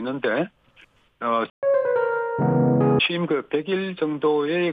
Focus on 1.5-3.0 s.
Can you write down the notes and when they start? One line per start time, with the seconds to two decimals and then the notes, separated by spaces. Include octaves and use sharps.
1.63 C#5
1.74 C5
1.85 B4
1.96 A#4
2.39 C#3 E3 G#3 B3
2.80 G#4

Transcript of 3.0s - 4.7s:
취임 그 100일 정도의